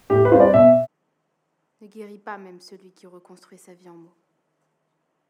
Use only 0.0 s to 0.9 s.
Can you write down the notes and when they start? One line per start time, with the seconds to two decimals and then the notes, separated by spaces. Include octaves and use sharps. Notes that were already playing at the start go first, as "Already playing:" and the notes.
0.10 A2 G4
0.25 B4
0.32 G3 C4 F4 C5
0.40 D5
0.54 B2 E5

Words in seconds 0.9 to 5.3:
ne guérit pas même celui qui reconstruit sa vie en mots.